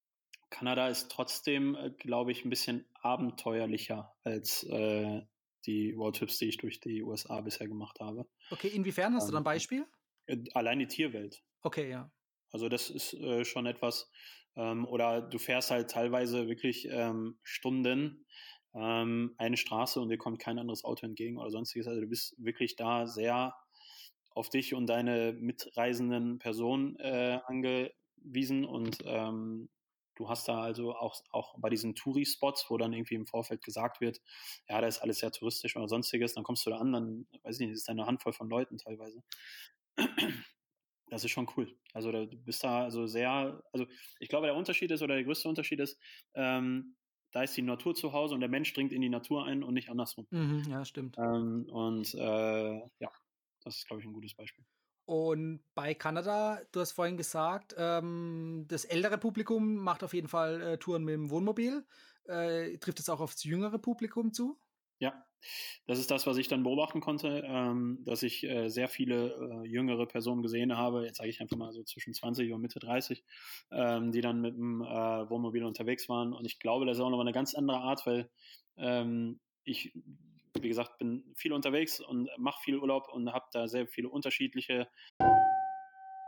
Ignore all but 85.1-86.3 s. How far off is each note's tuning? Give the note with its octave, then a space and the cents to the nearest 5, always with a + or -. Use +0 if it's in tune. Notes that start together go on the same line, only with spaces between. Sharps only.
G5 -40